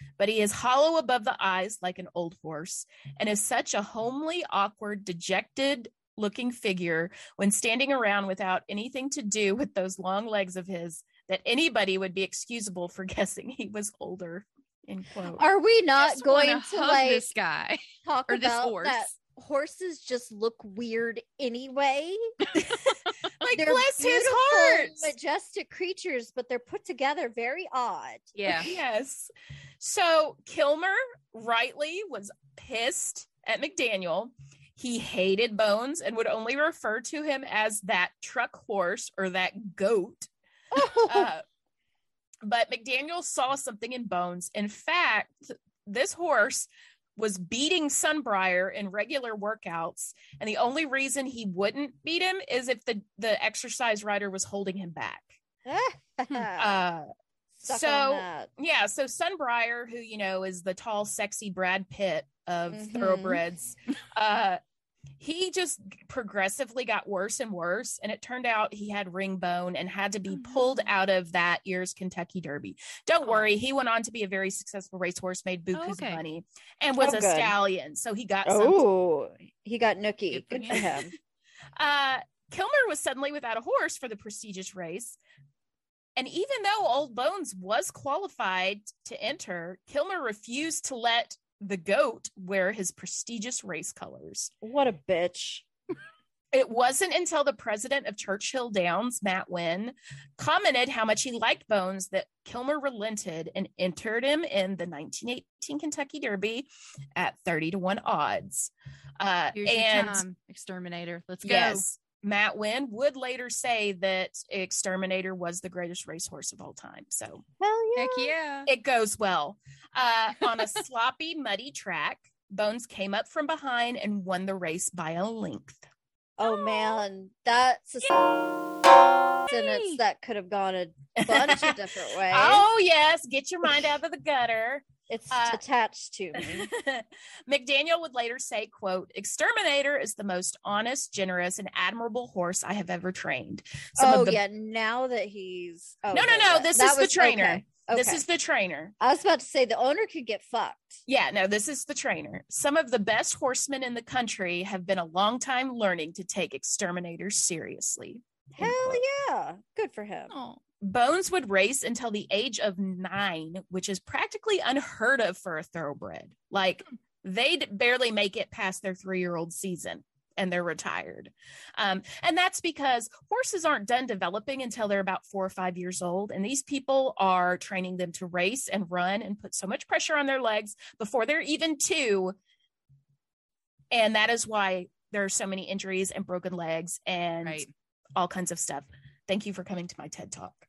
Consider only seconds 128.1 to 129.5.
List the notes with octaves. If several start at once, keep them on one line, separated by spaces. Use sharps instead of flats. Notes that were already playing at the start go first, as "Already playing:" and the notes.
Already playing: D#3 F#3 F4
F#3 C4 F4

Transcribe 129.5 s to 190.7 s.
sentence that could have gone a bunch of different ways. Oh, yes. Get your mind out of the gutter. It's uh, attached to me. McDaniel would later say, quote, Exterminator is the most honest, generous, and admirable horse I have ever trained. Some oh the- yeah, now that he's oh, No, no, no, that- this that is the trainer. okay, This is the trainer. I was about to say the owner could get fucked. Yeah, no, this is the trainer. Some of the best horsemen in the country have been a long time learning to take exterminators seriously. Hell yeah, good for him. Oh, Bones would race until the age of nine, which is practically unheard of for a thoroughbred. Like they'd barely make it past their three year old season and they're retired. Um, and that's because horses aren't done developing until they're about four or five years old. And these people are training them to race and run and put so much pressure on their legs before they're even two. And that is why there are so many injuries and broken legs and right. all kinds of stuff. Thank you for coming to my TED talk.